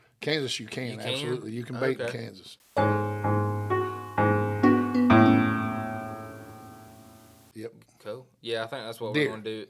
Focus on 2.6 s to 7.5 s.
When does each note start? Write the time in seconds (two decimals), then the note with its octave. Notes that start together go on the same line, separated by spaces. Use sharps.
2.77 G#2 A4 C#5
3.24 G#2
3.70 F#4
4.18 G#2
4.63 B3 D4 F#4
4.95 B3
5.10 A2
5.26 C#4